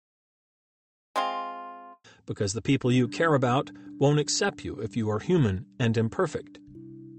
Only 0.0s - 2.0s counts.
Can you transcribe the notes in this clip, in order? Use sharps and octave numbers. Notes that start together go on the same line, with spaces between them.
G#3 C4 F4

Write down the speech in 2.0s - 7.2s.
because the people you care about won't accept you if you are human and imperfect.